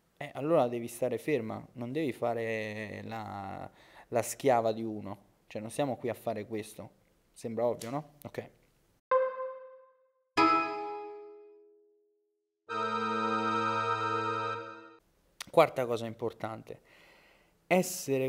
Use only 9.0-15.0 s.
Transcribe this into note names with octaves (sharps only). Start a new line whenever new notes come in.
C5
E4 G#4 G#5
A2 A#4 D#6 E6 G6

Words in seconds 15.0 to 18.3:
Quarta cosa importante. Essere